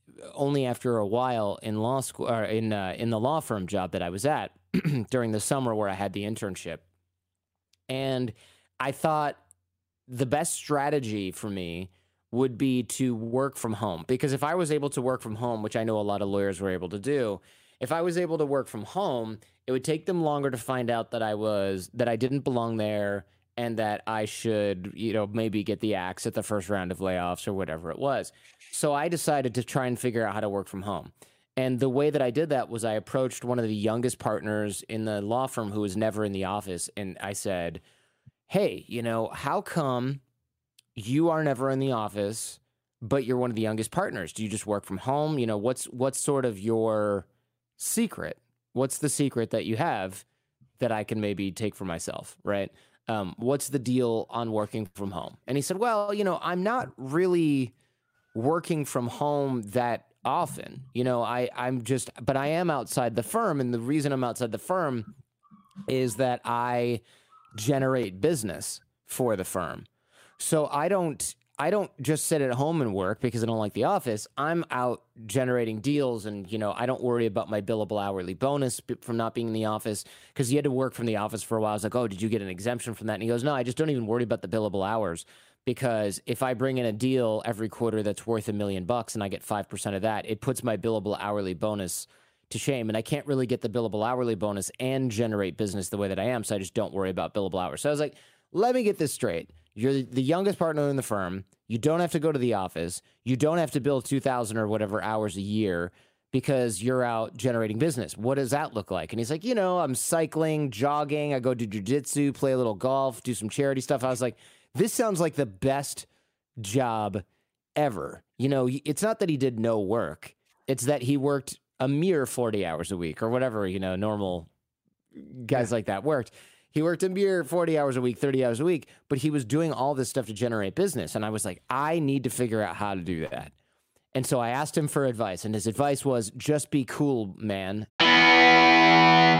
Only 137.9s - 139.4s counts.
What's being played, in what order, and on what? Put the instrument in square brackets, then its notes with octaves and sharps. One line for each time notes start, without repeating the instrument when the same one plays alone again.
[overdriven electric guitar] E3 B3